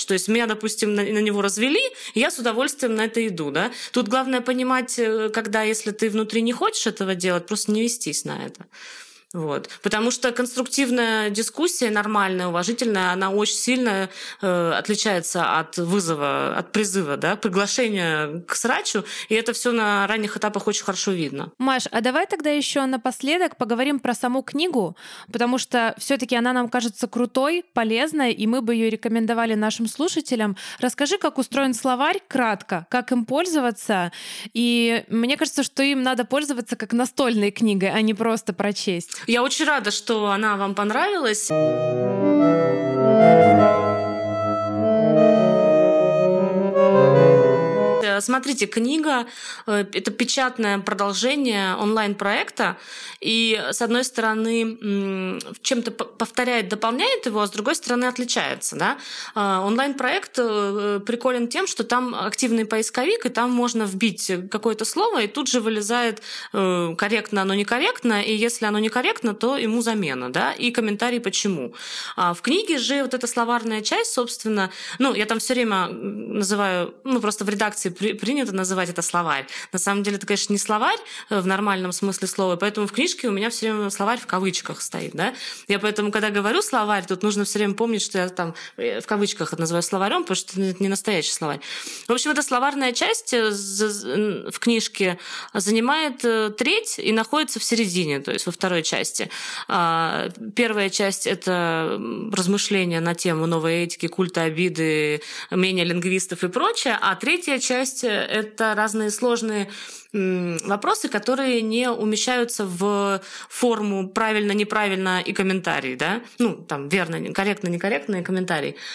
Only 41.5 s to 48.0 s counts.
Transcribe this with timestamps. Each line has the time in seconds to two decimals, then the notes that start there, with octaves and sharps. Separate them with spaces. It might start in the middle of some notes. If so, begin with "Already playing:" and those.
Already playing: D#3 D#5
41.61 B2
41.81 B2
42.00 G3
42.20 D4
42.39 E3 E5
42.59 C3
42.79 C3
42.99 A3
43.18 E3 F5
43.38 G#2 F5
43.57 G#3 E5
43.78 G#2
43.97 G#2
44.17 G#2
44.37 G#2
44.56 G#2
44.77 A3
44.95 D#3
45.15 A3 D#5
45.35 F#3
45.55 D#3
45.75 F#3
45.94 F#3
46.14 F#3
46.34 G3
46.54 G3
46.73 G3 C#5
46.93 C#3 C5
47.13 E3 B4
47.32 C3
47.52 E3
47.71 G#3